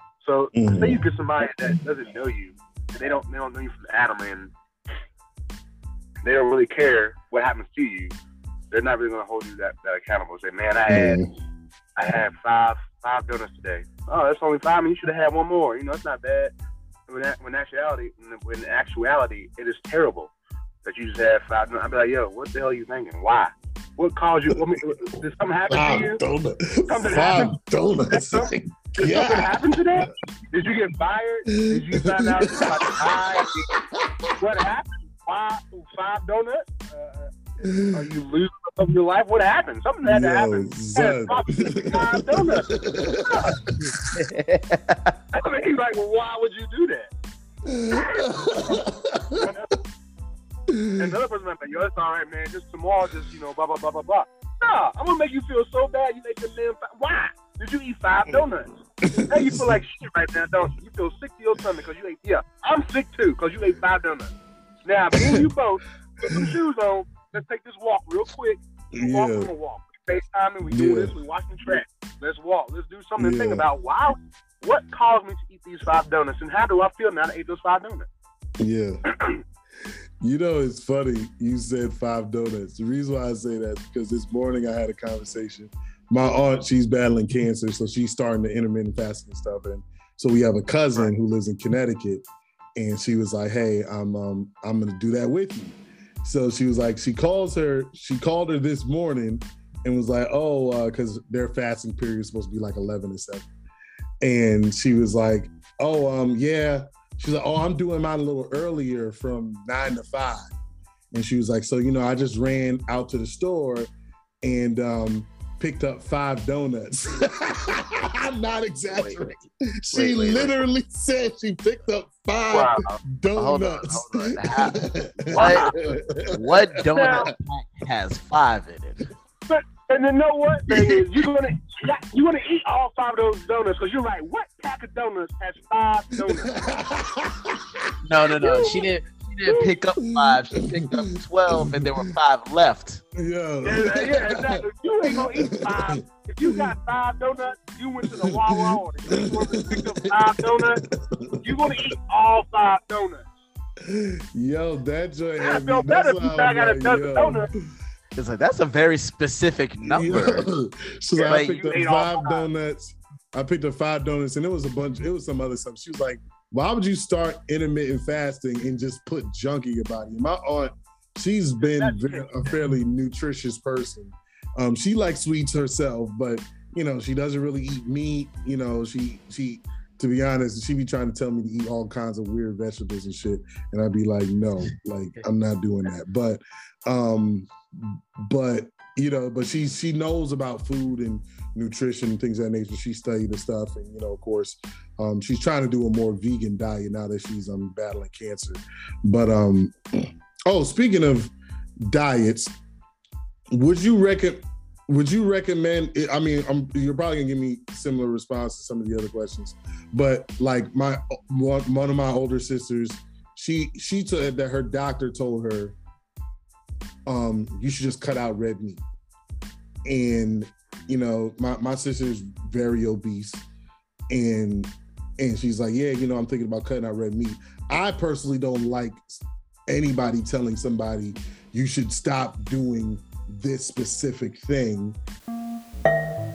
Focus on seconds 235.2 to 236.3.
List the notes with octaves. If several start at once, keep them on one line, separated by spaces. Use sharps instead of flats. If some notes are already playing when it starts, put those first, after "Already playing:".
A#3
B1
D#3 E5
A2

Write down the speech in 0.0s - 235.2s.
So mm. say you get somebody that doesn't know you, and they don't they don't know you from Adam, and they don't really care what happens to you. They're not really going to hold you that, that accountable. Say, man, I had mm. I had five five donuts today oh, that's only five. I mean, you should have had one more. You know, it's not bad. When, when actuality, when actuality, it is terrible that you just had five. I'd be like, yo, what the hell are you thinking? Why? What caused you? What, did something happen five to you? Donuts. Something five happened? donuts. Something, did yeah. something happen today? Did you get fired? Did you find out about the What happened? Why five donuts? Uh, are you losing of your life? What happened? Something had to Yo, happen. Son. I mean, he's like, well, why would you do that? and another person might be like, yo, it's all right, man. Just tomorrow, just, you know, blah, blah, blah, blah, blah. Nah, I'm going to make you feel so bad. You make the man, why? Did you eat five donuts? now you feel like shit right now, don't you? You feel sick to your stomach because you ate, yeah, I'm sick too because you ate five donuts. Now, me and you both put some shoes on let's take this walk real quick. Yeah. walk on a walk. We FaceTime and we do yeah. this. We watch the track. Let's walk. Let's do something yeah. think about. Wow, what caused me to eat these five donuts, and how do I feel now that I ate those five donuts? Yeah. you know, it's funny. You said five donuts. The reason why I say that is because this morning I had a conversation. My aunt, she's battling cancer, so she's starting the intermittent fasting and stuff. And so we have a cousin who lives in Connecticut, and she was like, "Hey, I'm um, I'm gonna do that with you." So she was like, she calls her, she called her this morning and was like, "Oh, because uh, their fasting period is supposed to be like eleven to 7. And she was like, "Oh, um, yeah." She's like, "Oh, I'm doing mine a little earlier from nine to five. And she was like, "So you know, I just ran out to the store and um, picked up five donuts. I'm not exaggerating. Wait, she wait, wait, literally said she picked up five wow. donuts. Hold on, hold on. what, what donut has five in it? But and then know what thing is you're gonna you want to eat all five of those donuts because you're like, what pack of donuts has five donuts? no, no, no. She didn't she didn't pick up five. She picked up twelve, and there were five left. Yeah, yeah, yeah exactly. You ain't gonna eat five. If you got five donuts, you went to the Wawa or the store and picked up five donuts. You're gonna eat all five donuts. Yo, that joint. I feel better if you back out a dozen donuts. It's like that's a very specific number. Yeah. So yeah, like, I picked up five donuts. I picked up five donuts, and it was a bunch. It was some other stuff. She was like, why would you start intermittent fasting and just put junk in your body? My aunt, she's been a fairly nutritious person. Um, she likes sweets herself, but you know, she doesn't really eat meat. You know, she she to be honest, she be trying to tell me to eat all kinds of weird vegetables and shit. And I'd be like, no, like I'm not doing that. But um, but you know, but she she knows about food and nutrition things of that nature. She studied the stuff, and you know, of course, um, she's trying to do a more vegan diet now that she's um, battling cancer. But um, oh, speaking of diets, would you reckon? Would you recommend? I mean, I'm, you're probably gonna give me similar response to some of the other questions, but like my one, one of my older sisters, she she said that her doctor told her, um, you should just cut out red meat, and you know, my my sister's very obese, and and she's like, yeah, you know, I'm thinking about cutting out red meat. I personally don't like anybody telling somebody you should stop doing this specific thing